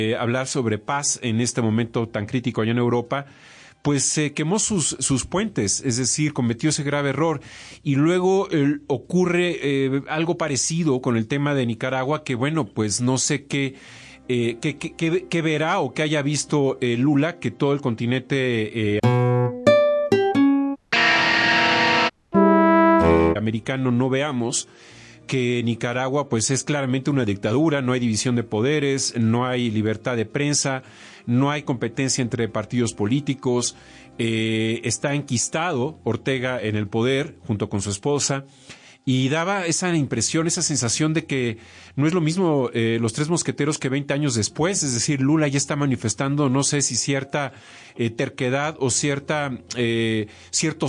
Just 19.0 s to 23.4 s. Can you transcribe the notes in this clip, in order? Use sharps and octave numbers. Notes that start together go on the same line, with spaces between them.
B2
D5
G4
C#4
E3 A#3
G3 E4 G4 G#4
E2